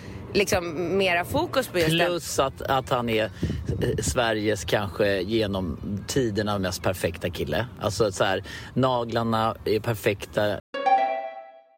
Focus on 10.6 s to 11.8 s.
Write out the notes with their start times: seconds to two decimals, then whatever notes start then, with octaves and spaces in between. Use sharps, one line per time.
10.74 C#5
10.86 G5
10.98 E5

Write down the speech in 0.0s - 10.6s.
liksom mera fokus på just. Plus att, att han är eh, Sveriges kanske genom tiderna mest perfekta kille. Alltså så här, naglarna är perfekta.